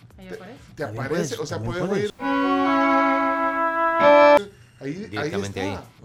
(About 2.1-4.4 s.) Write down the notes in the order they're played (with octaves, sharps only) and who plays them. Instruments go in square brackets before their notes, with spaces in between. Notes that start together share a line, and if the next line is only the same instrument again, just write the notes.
[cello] C#4 [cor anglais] B4
[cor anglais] F#4
E4
E4
[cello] D4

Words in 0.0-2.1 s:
Ahí te, aparece. te También aparece, puedes, o sea, puedes puedes.